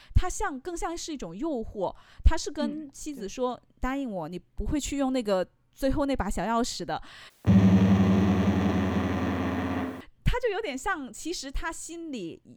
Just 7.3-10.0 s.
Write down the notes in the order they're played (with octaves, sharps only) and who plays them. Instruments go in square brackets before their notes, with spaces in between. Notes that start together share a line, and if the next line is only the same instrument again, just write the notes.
[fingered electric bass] F2 G#2 F#3 G3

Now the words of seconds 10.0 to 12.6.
他就有点像，其实他心里